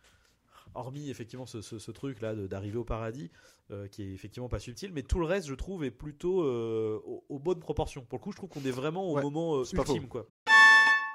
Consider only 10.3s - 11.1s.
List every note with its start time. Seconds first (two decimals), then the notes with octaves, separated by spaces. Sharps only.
10.47 A5 C#6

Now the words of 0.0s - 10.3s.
hormis effectivement ce, ce, ce truc là d'arriver au paradis, euh, qui est effectivement pas subtil, mais tout le reste, je trouve, est plutôt euh, aux, aux bonnes proportions. Pour le coup, je trouve qu'on est vraiment au Ouais, moment euh, ultime, quoi.